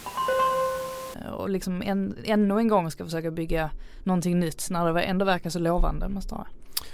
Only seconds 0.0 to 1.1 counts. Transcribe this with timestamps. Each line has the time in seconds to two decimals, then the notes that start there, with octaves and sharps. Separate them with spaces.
0.06 B5
0.17 C6
0.28 C5
0.39 C6